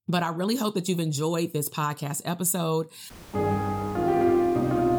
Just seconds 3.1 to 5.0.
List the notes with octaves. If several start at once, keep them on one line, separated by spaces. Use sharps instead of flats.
G2 D#3 G#4
F2 D#3 F4
G4
F4
C2 B2 D#4
F4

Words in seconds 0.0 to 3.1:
But I really hope that you've enjoyed this podcast episode.